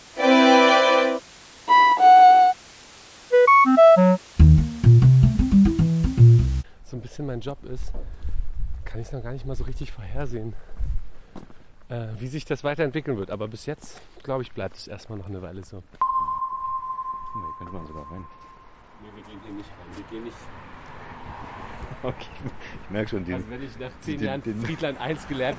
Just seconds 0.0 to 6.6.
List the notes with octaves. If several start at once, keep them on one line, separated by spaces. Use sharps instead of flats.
C4 E4 B4 D5 G5
B5
F#5
B4
C#6
C4
E5
F#3
D#2
A#3
A#2
C3
A3
C4
G3
E4
E3
C4
A#2
C2